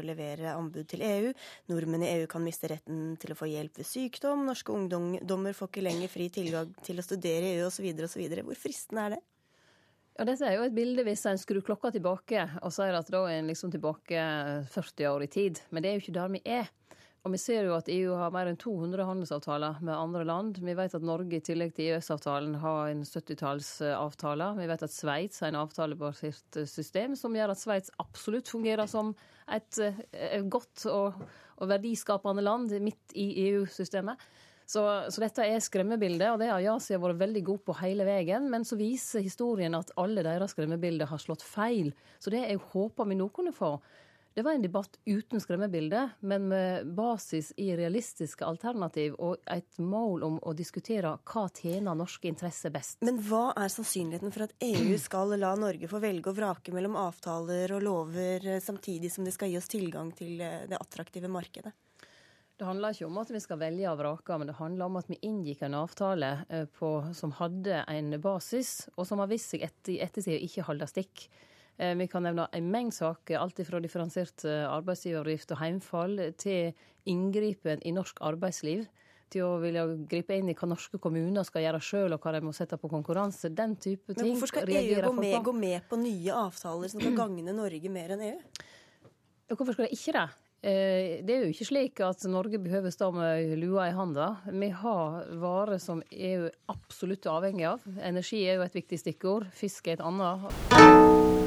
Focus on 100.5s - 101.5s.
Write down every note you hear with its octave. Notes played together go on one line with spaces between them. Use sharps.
F#3 B3 D#4 A4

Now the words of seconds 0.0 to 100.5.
levere anbud til EU, nordmenn i EU kan miste retten til å få hjelp ved sykdom, norske ungdommer får ikke lenger fri tilgang til å studere i EU osv. osv. Hvor fristende er det? Ja, Dette er jo et bilde hvis en skrur klokka tilbake og sier at da er en liksom tilbake 40 år i tid. Men det er jo ikke der vi er. Og vi ser jo at EU har mer enn 200 handelsavtaler med andre land. Vi vet at Norge i tillegg til EØS-avtalen har en 70-tallsavtale. Vi vet at Sveits har en avtalebasert system som gjør at Sveits absolutt fungerer som et, et godt og, verdiskapende land midt i EU-systemet. Så, så, dette er skremmebildet, og det har Yasi vært veldig god på hele veien. Men så viser historien at alle deres skremmebilder har slått feil. Så det jeg håper vi nå kunne få, det var en debatt uten skremmebilde, men med basis i realistiske alternativ og et mål om å diskutere hva tjener norske interesser best. Men hva er sannsynligheten for at EU skal la Norge få velge og vrake mellom avtaler og lover, eh, samtidig som de skal gi oss tilgang til eh, det attraktive markedet? Det handler ikke om at vi skal velge og vrake, men det handler om at vi inngikk en avtale eh, på, som hadde en basis, og som har vist seg etter, i ettertid ikke holde stikk. Eh, vi kan nevne en mengd saker, alt fra differensiert eh, arbeidsgiveravgift og heimfall til inngripen i norsk arbeidsliv. Til å ville gripe inn i hva norske kommuner skal gjøre sjøl, og hva de må sette på konkurranse. Den type ting. Men hvorfor skal EU gå med, gå med på nye avtaler som kan gagne Norge mer enn EU? Hvorfor skal de ikke det? Eh, det er jo ikke slik at Norge behøver stå med lua i handa. Vi har varer som EU absolutt er avhengig av. Energi er jo et viktig stikkord. Fisk er et annet,